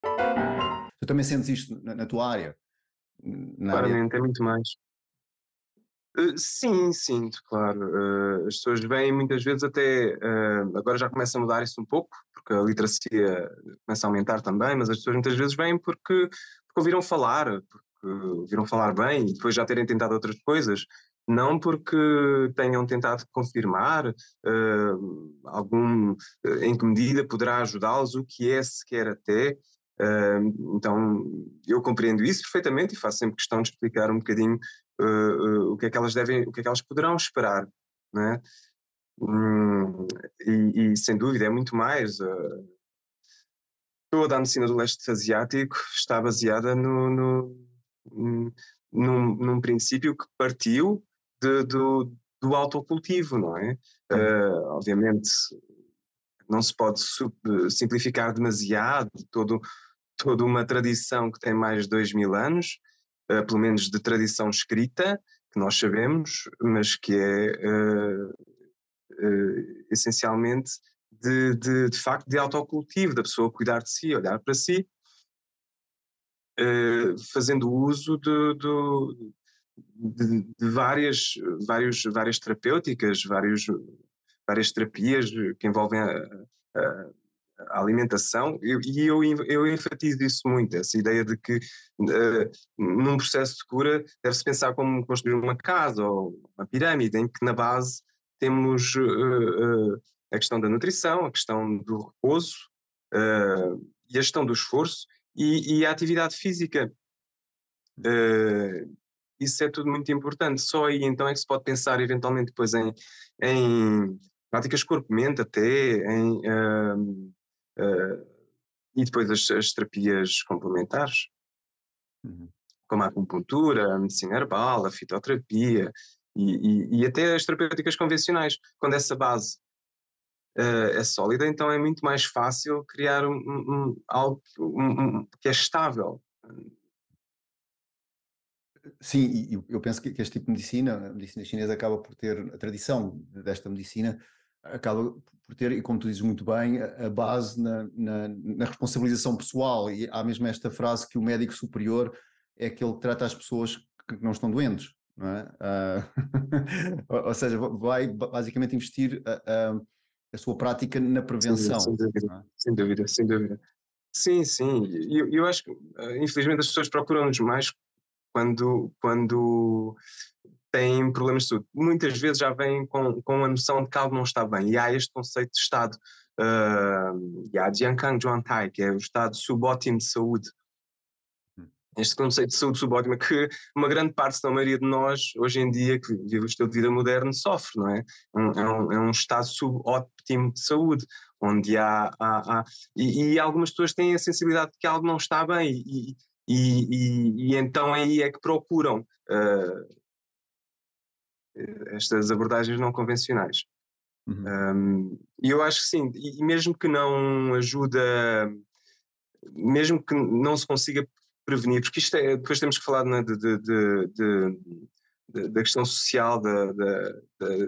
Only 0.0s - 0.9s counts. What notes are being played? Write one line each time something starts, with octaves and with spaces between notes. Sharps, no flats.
A4 D5 B5
A#3 C4 F#4 B4 F5 F#5
B1 F#2 G3 G5 G#5
E1 C6 F7
A#5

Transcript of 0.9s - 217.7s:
Tu também sentes isto na, na tua área? Na Claramente, área... é muito mais. Uh, sim, sinto, claro. Uh, as pessoas vêm muitas vezes até. Uh, agora já começa a mudar isso um pouco, porque a literacia começa a aumentar também, mas as pessoas muitas vezes vêm porque, porque ouviram falar, porque ouviram falar bem e depois já terem tentado outras coisas. Não porque tenham tentado confirmar algum em que medida poderá ajudá-los, o que é sequer até, então, eu compreendo isso perfeitamente e faço sempre questão de explicar um bocadinho o que é que elas devem, o que é que elas poderão esperar, né? Hum, e, e, sem dúvida é muito mais. toda a medicina do leste asiático está baseada no, no, num, num princípio que partiu de, do, do autocultivo, não é? Uh, obviamente não se pode simplificar demasiado todo, toda uma tradição que tem mais de dois mil anos, uh, pelo menos de tradição escrita, que nós sabemos, mas que é uh, essencialmente de, de, de, facto de autocultivo, da pessoa cuidar de si, olhar para si, fazendo uso de, de, de, várias, vários, várias terapêuticas, vários, várias terapias que envolvem a, a, a alimentação, e eu, eu enfatizo isso muito, essa ideia de que uh, num processo de cura deve-se pensar como construir uma casa ou uma pirâmide, em que na base temos uh, uh, a questão da nutrição, a questão do repouso e a questão do esforço e, e a atividade física. isso é tudo muito importante. Só aí então é que se pode pensar eventualmente depois em, em práticas corpo-mente até, em e depois as, as terapias complementares, uhum. como a acupuntura, a medicina herbal, a fitoterapia e, e, e, até as terapêuticas convencionais. Quando essa base uh, é sólida, então é muito mais fácil criar um, um, algo um, que é estável. Sim, e eu penso que este tipo de medicina, a medicina chinesa acaba por ter a tradição desta medicina acaba por ter, e como tu dizes muito bem, a, base na, na, na, responsabilização pessoal. E há mesmo esta frase que o médico superior é aquele que trata as pessoas que não estão doentes. Não é? Uh, ou seja, vai basicamente investir a, a, a sua prática na prevenção. Sem dúvida, é? sem dúvida, sem dúvida. Sim, sim. E eu, eu acho que, ah, infelizmente, as pessoas procuram-nos mais quando, quando têm problemas de saúde. Muitas vezes já vêm com, com a noção de que algo não está bem. E há este conceito de estado, uh, e há Jiankang Zhuangtai, que é o estado subótimo de saúde, hum. este conceito de saúde subótima que uma grande parte da maioria de nós, hoje em dia, que vive o estilo de vida moderno, sofre, não é? É um, é um estado subóptimo de saúde, onde há, há, há e, e, algumas pessoas têm a sensibilidade de que algo não está bem e, e, e, e então aí é que procuram uh, estas abordagens não convencionais. Uhum. Um, e eu acho que sim, e mesmo que não ajuda, mesmo que não se consiga prevenir, porque isto é, depois temos que falar né, de, de, de, da questão social da, da,